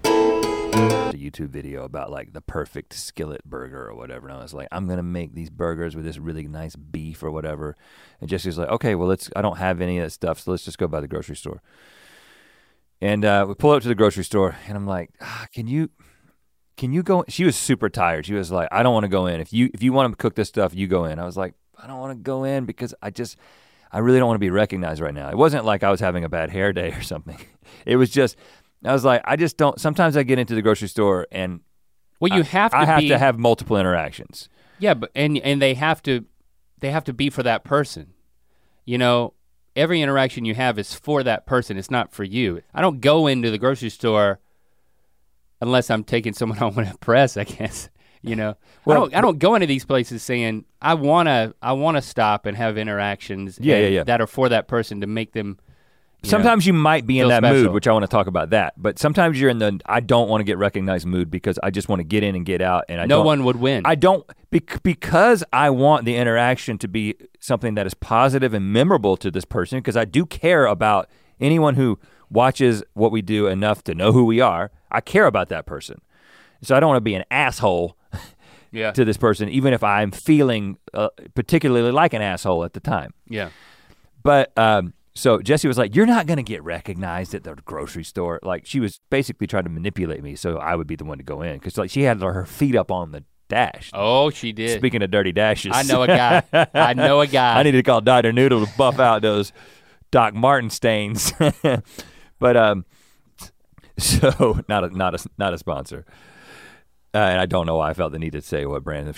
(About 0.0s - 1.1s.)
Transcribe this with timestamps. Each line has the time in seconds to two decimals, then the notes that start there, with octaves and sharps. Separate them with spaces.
0.04 A#3 C4 E4 A4
0.43 G#4
0.73 A2 A#3
0.90 C4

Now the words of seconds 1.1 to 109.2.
a YouTube video about like the perfect skillet burger or whatever. And I was like, I'm gonna make these burgers with this really nice beef or whatever. And Jesse's like, okay, well let's. I don't have any of that stuff, so let's just go by the grocery store. And uh, we pull up to the grocery store, and I'm like, ah, can you? Can you go? She was super tired. She was like, I don't want to go in. If you if you want to cook this stuff, you go in. I was like, I don't want to go in because I just I really don't want to be recognized right now. It wasn't like I was having a bad hair day or something. It was just I was like, I just don't. Sometimes I get into the grocery store and Well, you have to I have be, to have multiple interactions. Yeah, but and and they have to they have to be for that person. You know, every interaction you have is for that person. It's not for you. I don't go into the grocery store unless I'm taking someone I want to impress, I guess. You know, Well, I don't I don't go into these places saying I wanna I wanna stop and have interactions Yeah, yeah, yeah. that are for that person to make them you know, Sometimes you might be in that mood, which I want to talk about that. But sometimes you're in the I don't want to get recognized mood because I just want to get in and get out, and I no one would win. I don't because I want the interaction to be something that is positive and memorable to this person because I do care about anyone who watches what we do enough to know who we are. I care about that person. So I don't want to be an asshole yeah. to this person even if I'm feeling uh, particularly like an asshole at the time. yeah. But um so Jesse was like, "You're not gonna get recognized at the grocery store." Like she was basically trying to manipulate me, so I would be the one to go in because like she had her feet up on the dash. Oh, she did. Speaking of dirty dashes, I know a guy. I know a guy. I need to call Dr. Noodle to buff out those Doc Marten stains. but um, so not a not a not a sponsor, uh, and I don't know why I felt the need to say what brand of